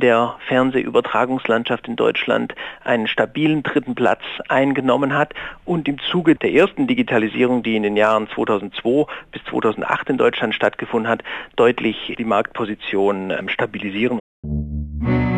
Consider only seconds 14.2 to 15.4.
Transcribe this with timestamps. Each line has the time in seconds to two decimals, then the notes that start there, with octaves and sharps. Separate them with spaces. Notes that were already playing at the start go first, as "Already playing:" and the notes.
14.44 D2
15.02 B2 F#3 D4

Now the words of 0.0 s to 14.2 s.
der Fernsehübertragungslandschaft in Deutschland einen stabilen dritten Platz eingenommen hat und im Zuge der ersten Digitalisierung, die in den Jahren 2002 bis 2008 in Deutschland stattgefunden hat, deutlich die Marktposition ähm, stabilisieren